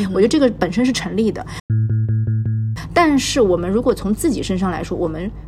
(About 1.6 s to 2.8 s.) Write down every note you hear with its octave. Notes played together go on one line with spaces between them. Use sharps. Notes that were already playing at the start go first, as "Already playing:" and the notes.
A2
A2
A2
A2
A2